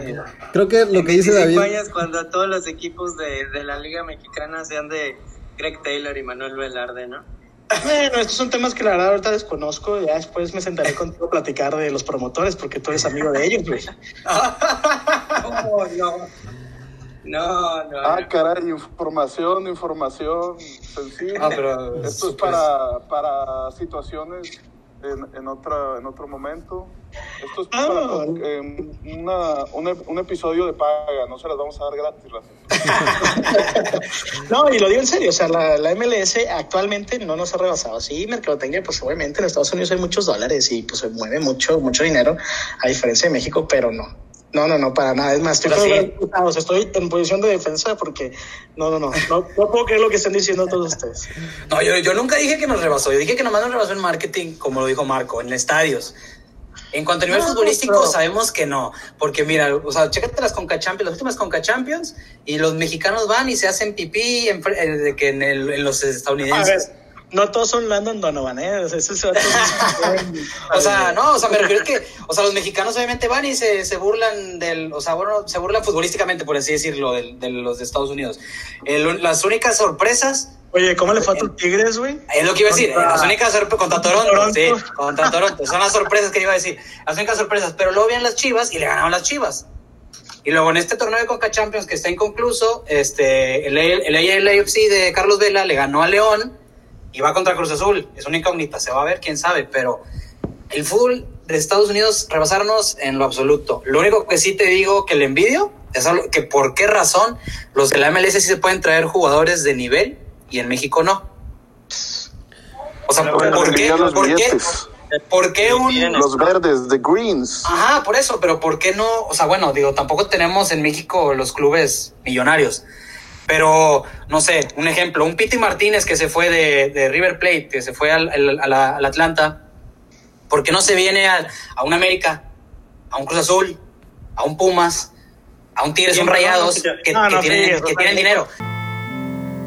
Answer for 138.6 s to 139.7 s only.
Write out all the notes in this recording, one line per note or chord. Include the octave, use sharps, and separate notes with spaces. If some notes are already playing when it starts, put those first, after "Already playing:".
Already playing: A2 F3 A4
F2 C3 G3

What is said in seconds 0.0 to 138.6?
creo que lo que dice 25 David... años cuando todos los equipos de, de la Liga Mexicana sean de Greg Taylor y Manuel Velarde, ¿no? Bueno, estos son temas que la verdad ahorita desconozco. Ya después me sentaré contigo a platicar de los promotores porque tú eres amigo de ellos, güey. No, no. No, no. Ah, no. caray, información, información sencilla. Ah, pero Esto es súper- para, para situaciones en, en, otra, en otro momento. Esto es Ah. para eh, una, un, un episodio de paga, no se las vamos a dar gratis. No, y lo digo en serio, o sea, la, la MLS actualmente no nos ha rebasado. Sí, mercadotecnia, pues obviamente en Estados Unidos hay muchos dólares y pues se mueve mucho, mucho dinero, a diferencia de México, pero no. No, no, no, para nada. Es más, estoy, sí. preocupado, o sea, estoy en posición de defensa porque no, no, no, no, no puedo creer lo que están diciendo todos ustedes. No, yo, yo nunca dije que nos rebasó. Yo dije que nomás nos rebasó en marketing, como lo dijo Marco, en estadios. En cuanto a nivel No, futbolístico, sabemos que no. Porque mira, o sea, chécate las Conca Champions, las últimas Conca Champions, y los mexicanos van y se hacen pipí en, fre- eh, en, el- en los A estadounidenses. No todos son Landon Donovan, ¿eh? O sea, eso es otro- O sea, no, o sea, me refiero que, o sea, los mexicanos obviamente van y se, se burlan del, o sea, bueno, se burlan futbolísticamente, por así decirlo, del- de, los de Estados Unidos. El- las únicas sorpresas Oye, ¿cómo le fue a tus Tigres, güey? Es lo que iba a decir, Contra- las únicas sorpresas contra Toronto, Toronto. sí, contra Toronto, son las sorpresas que iba a decir, las únicas sorpresas, pero luego vienen las Chivas y le ganaron las Chivas. Y luego en este torneo de Coca Champions que está inconcluso, este, el, el LAFC de Carlos Vela le ganó a León y va contra Cruz Azul. Es una incógnita, se va a ver, quién sabe, pero el fútbol de Estados Unidos rebasarnos en lo absoluto. Lo único que sí te digo que le envidio es que por qué razón los de la MLS sí se pueden traer jugadores de nivel y en México no. O sea, ¿por, qué? ¿Por qué? ¿Por qué un... Los verdes, the greens. Ajá, por eso, pero ¿por qué no? O sea, bueno, digo, tampoco tenemos en México los clubes millonarios. Pero, no sé, un ejemplo, un Piti Martínez que se fue de, River Plate, que se fue al, Atlanta, ¿por qué no se viene a, un América, a un Cruz Azul, a un Pumas, a un Tigres, un Rayados, que, tienen, que tienen dinero?